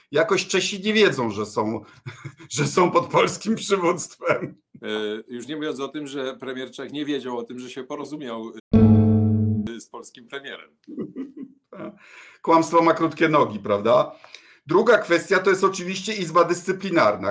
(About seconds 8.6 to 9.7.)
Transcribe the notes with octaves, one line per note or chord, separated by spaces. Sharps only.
G#2 A3